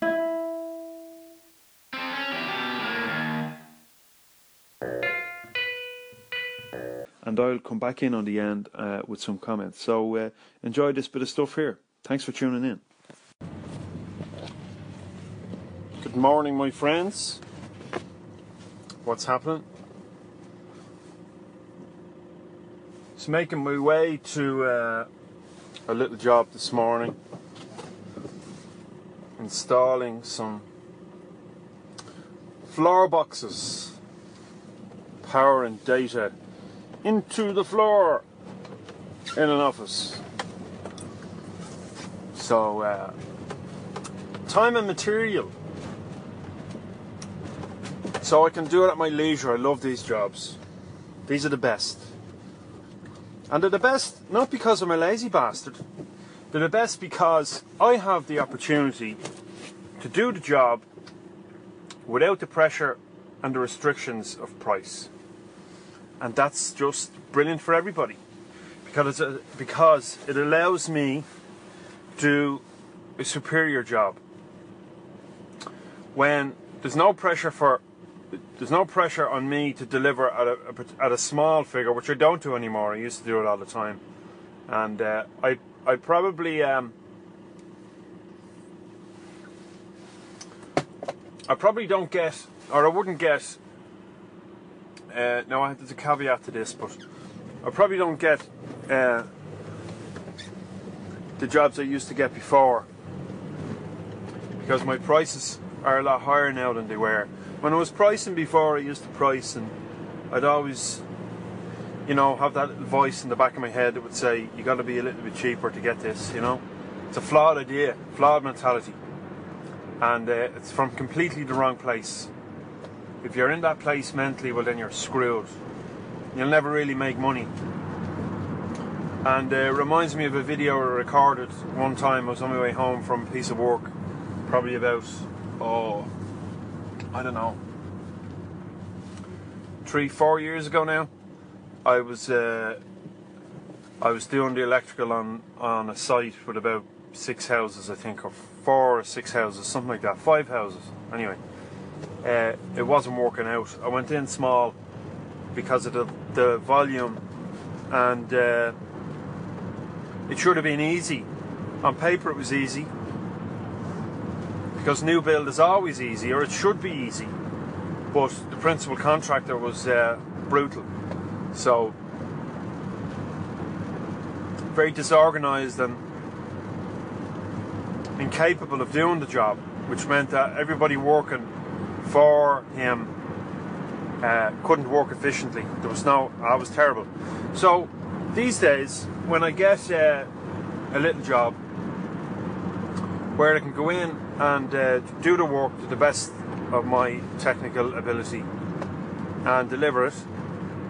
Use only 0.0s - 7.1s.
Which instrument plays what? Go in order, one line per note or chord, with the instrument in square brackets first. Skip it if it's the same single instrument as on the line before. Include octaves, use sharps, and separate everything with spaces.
[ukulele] E4
[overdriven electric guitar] C4 A4
C#4
E2 G4
B2 G4
A2 A#3
D#2
[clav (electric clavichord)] B1
F4
B4
B4
B1